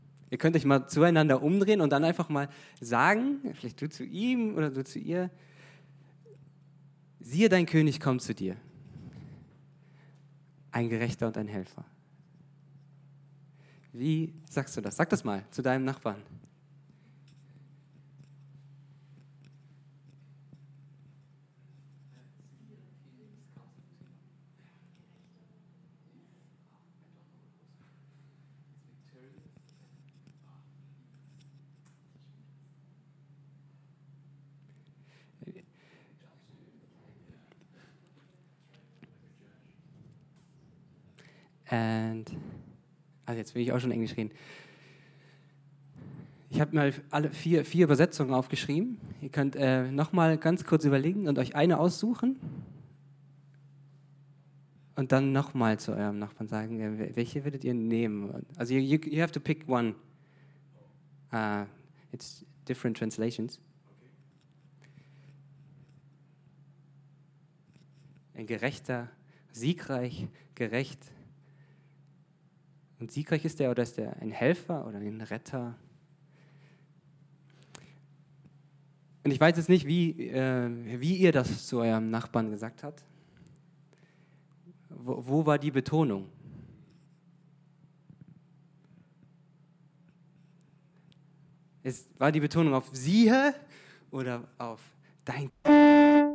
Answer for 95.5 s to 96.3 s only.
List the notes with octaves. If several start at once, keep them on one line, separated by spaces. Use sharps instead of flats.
D4